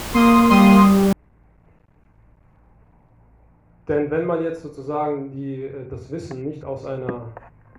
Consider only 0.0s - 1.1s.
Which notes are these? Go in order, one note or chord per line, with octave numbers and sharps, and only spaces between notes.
A#3 C6 D#6
G3 C6 D#6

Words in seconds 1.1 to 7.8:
Denn wenn man jetzt sozusagen die, äh, das Wissen nicht aus einer